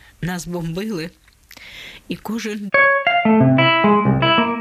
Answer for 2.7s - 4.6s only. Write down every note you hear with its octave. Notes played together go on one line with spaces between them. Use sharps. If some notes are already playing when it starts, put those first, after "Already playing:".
C#5
F5
A3
C3
E4
G#3
C2
E4
A#3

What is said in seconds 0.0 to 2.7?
нас бомбили. І кожен